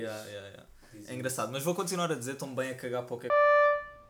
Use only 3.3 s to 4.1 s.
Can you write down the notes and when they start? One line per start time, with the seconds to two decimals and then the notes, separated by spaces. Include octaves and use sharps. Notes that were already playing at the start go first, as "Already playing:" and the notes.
Already playing: D5